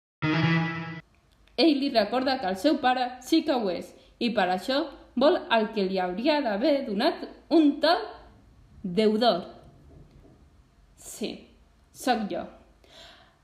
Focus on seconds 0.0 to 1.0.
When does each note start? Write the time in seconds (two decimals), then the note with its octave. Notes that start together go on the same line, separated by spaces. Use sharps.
0.23 D#3
0.33 E3
0.43 E3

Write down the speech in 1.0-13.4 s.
Ell li recorda que el seu pare sí que ho és, i per això vol el que li hauria d'haver donat un tal deudor. Sí, sóc jo.